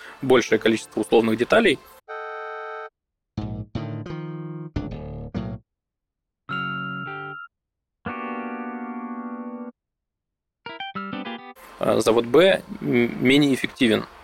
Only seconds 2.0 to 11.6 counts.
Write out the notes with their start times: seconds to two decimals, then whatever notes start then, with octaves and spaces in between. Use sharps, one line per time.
2.09 A4 D#5 F#5 G5
3.37 A#1 G#2
3.75 A2 D3 D#3
4.06 D#3 F3
4.76 D1 G#1 C#2 D4
4.91 D1
5.34 B1 A2 F#3 A#3
6.49 C#3 F#3 E6 F6 F7
7.06 D3 G4
8.06 A#3 B3 D4 F#4 G4
10.66 E4 A#4
10.80 G5
10.95 G3 E6 F6
11.13 G3 B3 C4 D4 G4
11.25 A#3 F4 G4 G#4 B4
11.38 B3 G4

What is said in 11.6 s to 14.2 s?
э, завод Б менее эффективен.